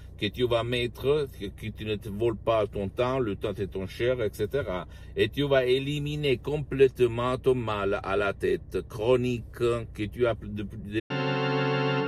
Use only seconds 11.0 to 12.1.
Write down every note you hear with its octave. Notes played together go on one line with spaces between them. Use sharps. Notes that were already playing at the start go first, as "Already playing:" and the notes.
C#3 F#3 C4 A4 F6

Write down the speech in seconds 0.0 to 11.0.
que tu vas mettre, que, tu ne te voles pas ton temps, le temps est ton cher, etc. Et tu vas éliminer complètement ton mal à la tête chronique que tu as depuis,